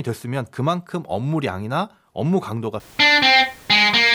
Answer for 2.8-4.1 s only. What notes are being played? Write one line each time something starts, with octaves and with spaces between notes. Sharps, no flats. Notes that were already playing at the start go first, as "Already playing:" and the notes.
D4
C4
G#3
A#3